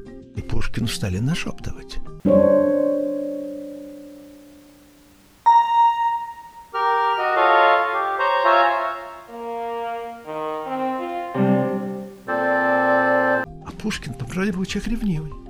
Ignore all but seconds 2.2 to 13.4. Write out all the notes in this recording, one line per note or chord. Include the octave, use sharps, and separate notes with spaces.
G3 D4 C5 C#5
A#5
G4 A#4 F6
F#4 D#5
F4 A4 C#5 D#5 F5
G4
C5 C#5 A#5
F4 C#5 E5 G#5 A#5
A#3
D#3
C4
F4
C3 G3 D4
A#2 C4 A4 C5 D5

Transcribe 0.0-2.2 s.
И Пушкин стали нашептывать.